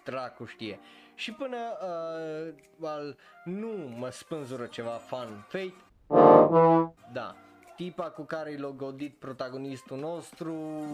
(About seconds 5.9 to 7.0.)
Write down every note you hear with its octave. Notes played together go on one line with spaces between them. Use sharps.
G#2 D3 D#3 F3 G3 A#3
E3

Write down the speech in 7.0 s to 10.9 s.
da. Tipa cu care e logodit protagonistul nostru